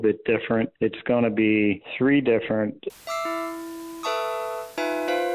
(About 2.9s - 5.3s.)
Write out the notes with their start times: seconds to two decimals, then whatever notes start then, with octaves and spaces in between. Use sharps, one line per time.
3.07 E5 D6 E6 C7
3.25 E4
4.03 A4 B4 E5 A5 C#6 D#6
4.78 D#4 F4 B4 E5 G#5
5.08 F4 B4 C5 F5